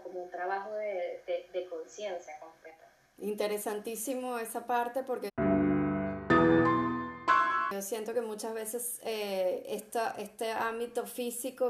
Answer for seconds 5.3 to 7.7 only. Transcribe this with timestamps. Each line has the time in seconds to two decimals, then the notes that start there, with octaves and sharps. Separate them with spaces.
5.38 D2 G2
6.30 B1 E2 E3 B3 D#6 A6
6.65 C6
7.28 C6 C#6 E6 F#6 G#6